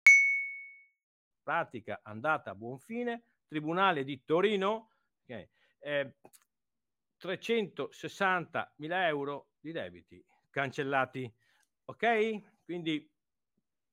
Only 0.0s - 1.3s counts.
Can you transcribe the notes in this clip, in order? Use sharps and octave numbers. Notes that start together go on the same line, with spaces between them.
C#7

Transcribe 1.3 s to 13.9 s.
pratica andata a buon fine, Tribunale di Torino, okay, eh, 360 mila euro di debiti cancellati. Ok? Quindi